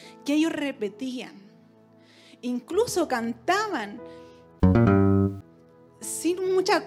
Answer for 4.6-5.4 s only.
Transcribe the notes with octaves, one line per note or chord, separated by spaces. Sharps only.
F#2
A#2
G2